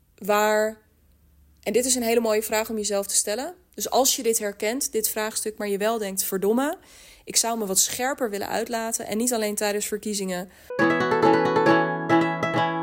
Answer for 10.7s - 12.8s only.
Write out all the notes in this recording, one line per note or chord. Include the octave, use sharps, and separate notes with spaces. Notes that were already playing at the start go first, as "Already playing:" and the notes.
Already playing: B4
E3 B3 E4 C#5
E5
F#4
A4
E3 C#4 E4 A4
B4
F#4
A4
E3 C#4 E4 C#5
E3 C#4 E4 E5
E5
E5
E3 C#4 E4